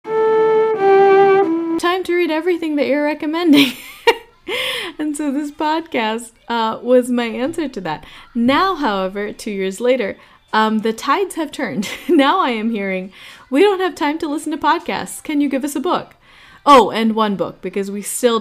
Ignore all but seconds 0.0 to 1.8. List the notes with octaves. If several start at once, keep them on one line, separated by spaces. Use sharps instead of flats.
A4
G4
E4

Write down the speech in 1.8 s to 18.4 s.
time to read everything that you're recommending. and so this podcast uh, was my answer to that. Now, however, two years later, um, the tides have turned. now I am hearing, we don't have time to listen to podcasts. Can you give us a book? Oh, and one book because we still